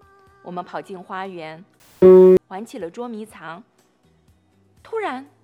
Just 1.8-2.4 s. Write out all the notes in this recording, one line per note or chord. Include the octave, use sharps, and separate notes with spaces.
F#3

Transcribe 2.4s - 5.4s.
玩起了捉迷藏。突然，